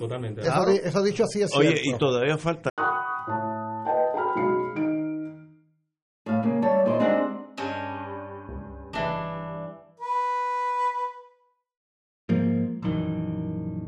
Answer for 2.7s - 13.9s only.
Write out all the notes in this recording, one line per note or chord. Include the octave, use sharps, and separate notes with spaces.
F#5 G5 B5 C#6 D#6 F#6
A2 A5
B4 D#5 G5 A5
A4 G5 A#5 B5 F6
B1 G#3 F#4 B5 C7 C#7
D#3 D#4 D7
A2 F5
C#3 A#3
G3 C#5 E5 A5
A#2 D#3 E4 C5
G#3 C4 D4 D#4 G4 F#5
G2 C#4 C#5
C#2
F#1 E3 D4
B4
G#2 F3 A#3
A#1 F#2 D#3 E3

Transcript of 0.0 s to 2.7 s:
Totalmente. Eso, dicho así es Oye, y todavía falta.